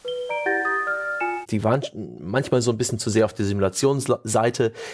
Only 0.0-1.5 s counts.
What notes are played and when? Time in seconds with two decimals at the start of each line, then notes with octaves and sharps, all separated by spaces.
0.05 B4 G7
0.29 D5 A#5 D7
0.45 E4 G4 F#5 G6 A6 A#6
0.65 D#6 A6
0.87 D5 F6
1.20 F4 G#5 C#7 E7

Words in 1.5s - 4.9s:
Die waren manchmal so ein bisschen zu sehr auf der Simulationsseite